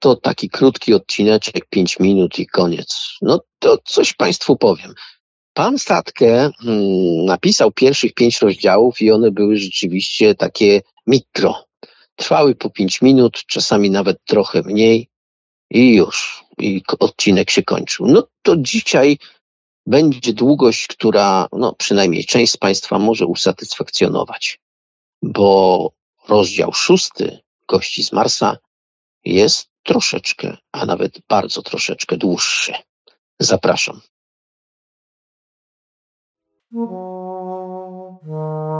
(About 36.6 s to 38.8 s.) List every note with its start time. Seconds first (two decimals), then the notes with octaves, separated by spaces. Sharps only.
36.72 A#3
36.88 F#3
38.21 D#3